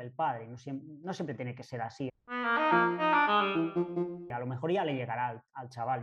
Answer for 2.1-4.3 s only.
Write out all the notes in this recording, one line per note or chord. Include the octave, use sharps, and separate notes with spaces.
B3
A#3
D#4
F3 A#3
D#4
D4
G#3
G3
E3
F3
F3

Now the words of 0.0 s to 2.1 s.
el padre. No siempre, no siempre, tiene que ser así.